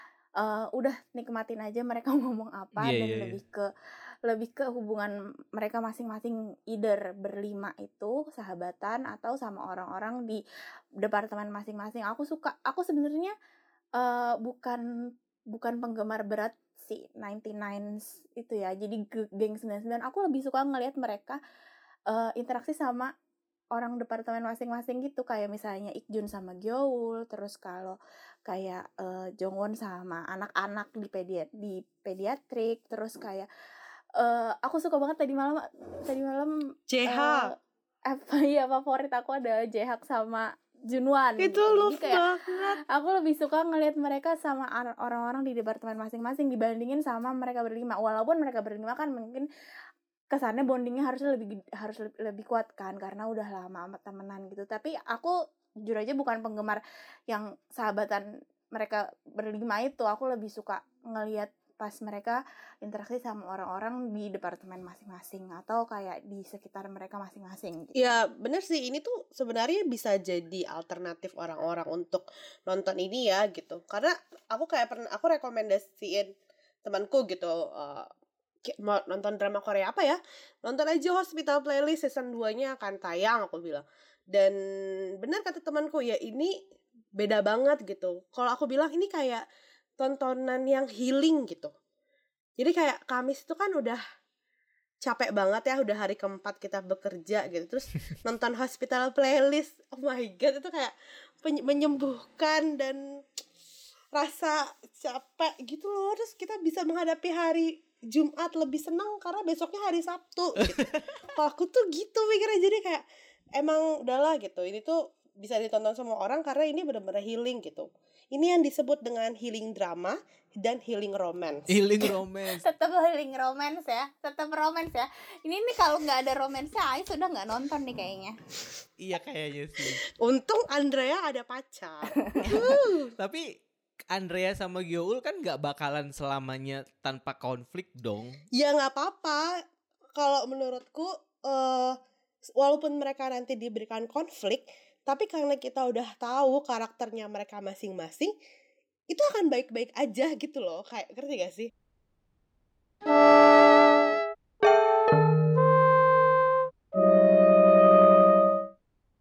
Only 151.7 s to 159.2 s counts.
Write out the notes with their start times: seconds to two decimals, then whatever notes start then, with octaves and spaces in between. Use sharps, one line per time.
153.07 D4 G#4 E5
154.63 G#4 A4 E5 G5
155.08 D#3 A#4
155.58 C5
156.95 F#3 G3 E4 C#5 D#5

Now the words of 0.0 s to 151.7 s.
Eh, udah nikmatin aja mereka ngomong apa Iya, dan iya. lebih ke lebih ke hubungan mereka masing-masing either berlima itu sahabatan atau sama orang-orang di departemen masing-masing aku suka aku sebenarnya eh, bukan bukan penggemar berat si 99 itu ya jadi ge- geng 99 aku lebih suka ngelihat mereka eh, interaksi sama orang departemen masing-masing gitu kayak misalnya Ikjun sama Gyeoul terus kalau kayak eh, Jongwon sama anak-anak di pediat di pediatrik terus kayak eh aku suka banget tadi malam tadi malam CH eh, apa ya favorit aku ada Jehak sama Junwan itu gitu. Love kayak banget. aku lebih suka ngelihat mereka sama orang-orang di departemen masing-masing dibandingin sama mereka berlima walaupun mereka berlima kan mungkin kesannya bondingnya harus lebih harus lebih, kuat kan karena udah lama amat temenan gitu. Tapi aku jujur aja bukan penggemar yang sahabatan mereka berlima itu. Aku lebih suka ngelihat pas mereka interaksi sama orang-orang di departemen masing-masing atau kayak di sekitar mereka masing-masing gitu. Ya bener sih. Ini tuh sebenarnya bisa jadi alternatif orang-orang untuk nonton ini ya gitu. Karena aku kayak pernah aku rekomendasiin temanku gitu kayak mau nonton drama Korea apa ya? Nonton aja Hospital Playlist season 2 nya akan tayang aku bilang. Dan benar kata temanku ya ini beda banget gitu. Kalau aku bilang ini kayak tontonan yang healing gitu. Jadi kayak Kamis itu kan udah capek banget ya udah hari keempat kita bekerja gitu. Terus nonton hospital playlist oh my god itu kayak menyembuhkan dan rasa capek gitu loh. Terus kita bisa menghadapi hari Jumat lebih senang karena besoknya hari Sabtu. Gitu. kalau aku tuh gitu mikirnya jadi kayak emang udahlah gitu. Ini tuh bisa ditonton semua orang karena ini benar-benar healing gitu. Ini yang disebut dengan healing drama dan healing romance. Healing romance. tetap healing romance ya. Tetap romance ya. Ini nih kalau nggak ada romance Ais sudah nggak nonton nih kayaknya. Iya kayaknya sih. untung Andrea ada pacar. Tapi Andrea sama Gyoul kan nggak bakalan selamanya tanpa konflik dong. ya nggak apa-apa. Kalau menurutku eh walaupun mereka nanti diberikan konflik tapi karena kita udah tahu karakternya mereka masing-masing itu akan baik-baik aja gitu loh. Kayak ngerti gak sih?